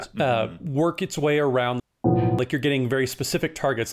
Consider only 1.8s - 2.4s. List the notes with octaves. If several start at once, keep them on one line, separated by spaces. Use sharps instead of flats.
B1 A2 F3 B3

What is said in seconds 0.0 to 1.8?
Uh, mm-hmm. work its way around.